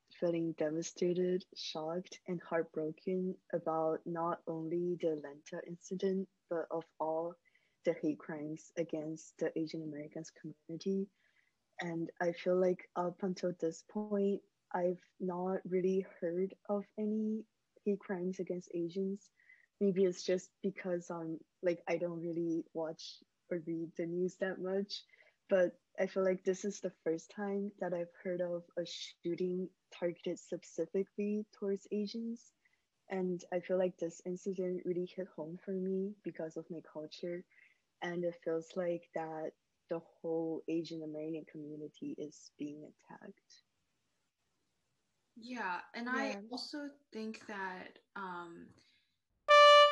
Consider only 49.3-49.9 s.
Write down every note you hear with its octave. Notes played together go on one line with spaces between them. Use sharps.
D5